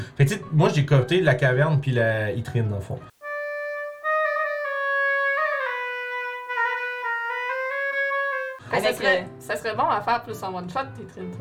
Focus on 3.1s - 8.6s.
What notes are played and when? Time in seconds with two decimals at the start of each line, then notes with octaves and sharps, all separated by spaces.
3.23 D5
4.04 D#5
4.25 D5
4.36 D#5
4.45 D5
4.65 C#5
5.38 D#5
5.46 D5
5.52 C#5
5.60 C5
5.67 B4
6.49 B4
6.57 A#4
6.65 B4
6.76 B4
7.04 A#4
7.30 B4
7.50 C5
7.71 C#5
7.92 C#5
8.12 C#5
8.32 C5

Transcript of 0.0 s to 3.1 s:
Fait que tu sais, moi, j'ai coté la caverne puis la itrine, dans le fond.